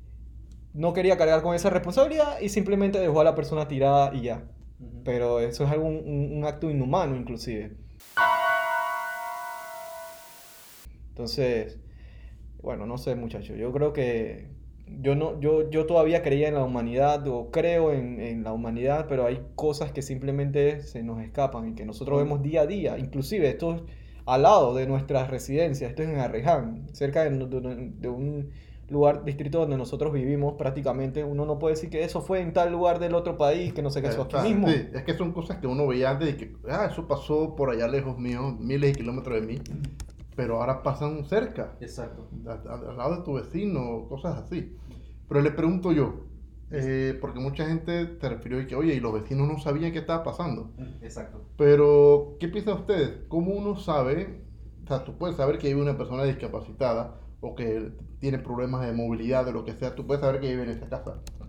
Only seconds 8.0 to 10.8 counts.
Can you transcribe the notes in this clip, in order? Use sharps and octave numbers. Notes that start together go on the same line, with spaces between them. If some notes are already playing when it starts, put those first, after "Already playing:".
E5 F5 A#5 B5 C#6 F#6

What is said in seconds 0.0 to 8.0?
No quería cargar con esa responsabilidad y simplemente dejó a la persona tirada y ya. Pero eso es algún, un, un acto inhumano inclusive.